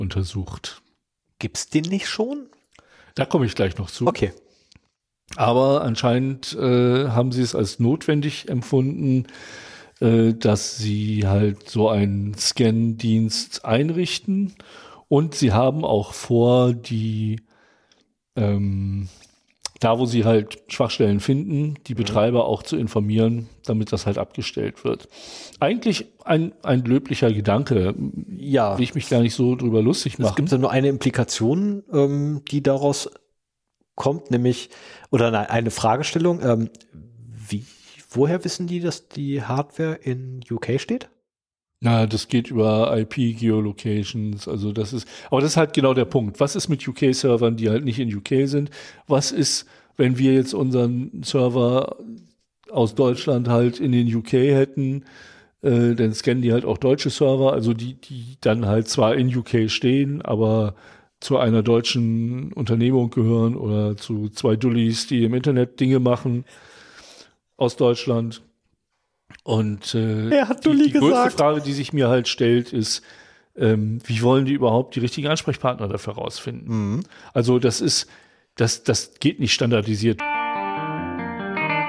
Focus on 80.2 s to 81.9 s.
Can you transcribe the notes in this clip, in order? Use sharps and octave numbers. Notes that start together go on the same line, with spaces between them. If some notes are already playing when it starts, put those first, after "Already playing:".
Already playing: D4
A#3
G3
D#3
F2
A#3
G3
D#3 D#4
D4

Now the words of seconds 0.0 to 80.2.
untersucht. Gibt's den nicht schon? Da komme ich gleich noch zu. Okay. Aber anscheinend äh, haben sie es als notwendig empfunden, äh, dass sie halt so einen Scan-Dienst einrichten. Und sie haben auch vor, die ähm, da, wo sie halt Schwachstellen finden, die mhm. Betreiber auch zu informieren, damit das halt abgestellt wird. Eigentlich ein, ein löblicher Gedanke. Ja. Will ich mich gar nicht so drüber lustig machen. Es gibt ja nur eine Implikation, ähm, die daraus kommt, nämlich, oder eine Fragestellung, ähm, wie, woher wissen die, dass die Hardware in UK steht? Na, das geht über IP-Geolocations, also das ist, aber das ist halt genau der Punkt. Was ist mit UK-Servern, die halt nicht in UK sind? Was ist, wenn wir jetzt unseren Server aus Deutschland halt in den UK hätten, äh, dann scannen die halt auch deutsche Server, also die, die dann halt zwar in UK stehen, aber zu einer deutschen Unternehmung gehören oder zu zwei Dullis, die im Internet Dinge machen aus Deutschland. Und äh, er hat Dulli die, die größte Frage, die sich mir halt stellt, ist, ähm, wie wollen die überhaupt die richtigen Ansprechpartner dafür rausfinden? Mhm. Also das ist, das, das geht nicht standardisiert.